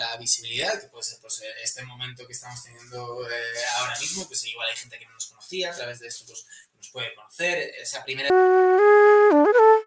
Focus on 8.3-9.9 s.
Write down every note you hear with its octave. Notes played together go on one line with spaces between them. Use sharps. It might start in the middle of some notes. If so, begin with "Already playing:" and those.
Already playing: F#4
G#4
D4
G#4
B4
A4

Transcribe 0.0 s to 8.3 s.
la, visibilidad, que puede ser pues, este momento que estamos teniendo ahora mismo, pues igual hay gente que no nos conocía, a través de esto pues puede conocer, esa primera